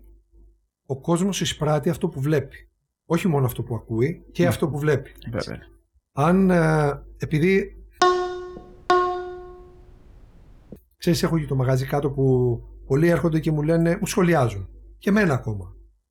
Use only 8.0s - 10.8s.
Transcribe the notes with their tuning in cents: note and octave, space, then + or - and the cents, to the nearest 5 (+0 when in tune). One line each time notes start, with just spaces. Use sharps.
F#4 -40
F#4 -45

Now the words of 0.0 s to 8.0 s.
Ο κόσμος εισπράττει αυτό που βλέπει. Όχι μόνο αυτό που ακούει και αυτό που βλέπει. Βέβαια. Αν, ε, επειδή